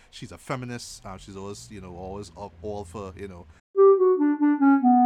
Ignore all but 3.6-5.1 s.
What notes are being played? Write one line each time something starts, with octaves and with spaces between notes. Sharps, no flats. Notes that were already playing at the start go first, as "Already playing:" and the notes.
G4
F#4
D4
D4
C#4
B3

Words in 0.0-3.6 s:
She's a feminist. Um, she's always, you know, always up all for, you know,